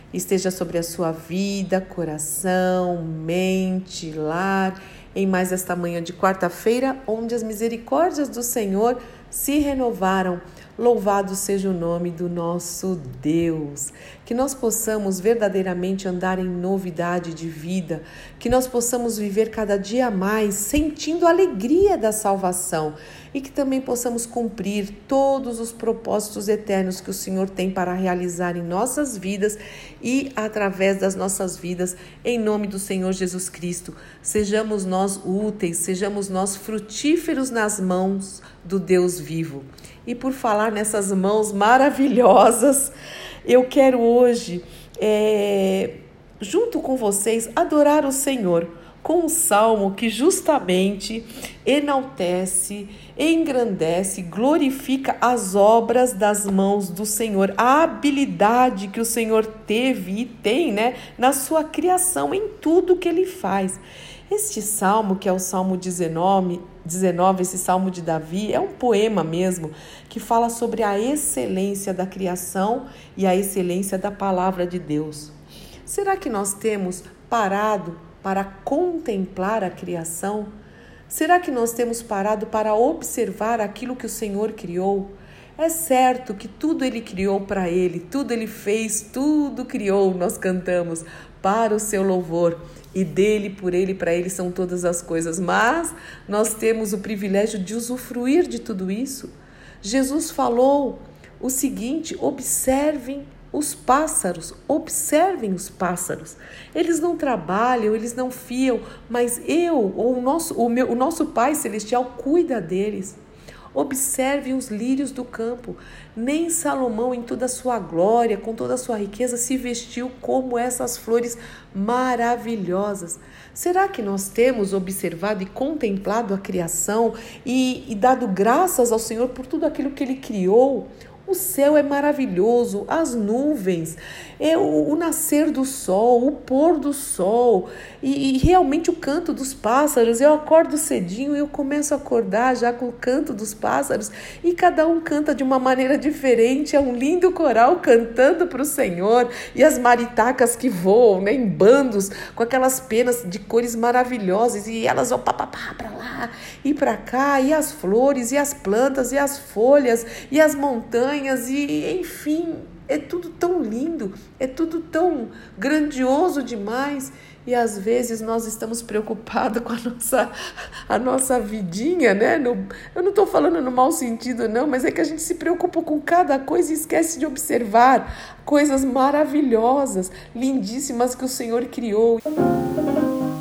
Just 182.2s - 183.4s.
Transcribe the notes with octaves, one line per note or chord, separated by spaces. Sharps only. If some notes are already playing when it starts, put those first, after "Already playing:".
D#4
F1 D#2 C#3 F3 C#4 F4
D#4
C#4
C4 D#4
D#3